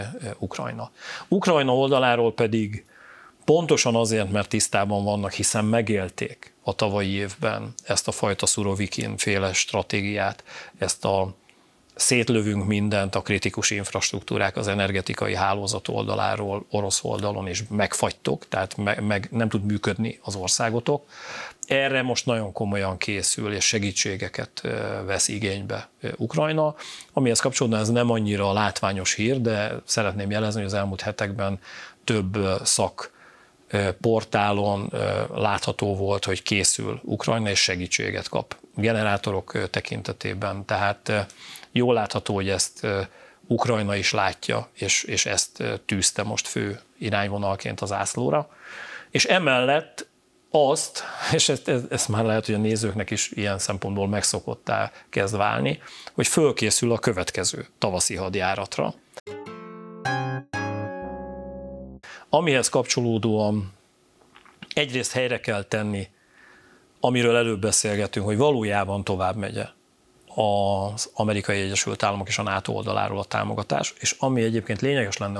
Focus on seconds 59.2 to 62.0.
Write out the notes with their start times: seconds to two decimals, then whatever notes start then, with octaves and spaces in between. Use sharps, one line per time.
59.27 D4 E4 G#4
59.46 F3 A3
60.05 C3 C#4 F#4 G5 G#5
60.53 G#2 F#3 C#4 D#4 G#5
61.02 C2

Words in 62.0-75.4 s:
amihez kapcsolódóan egyrészt helyre kell tenni, amiről előbb beszélgetünk, hogy valójában tovább megye az amerikai Egyesült Államok és a NATO oldaláról a támogatás, és ami egyébként lényeges lenne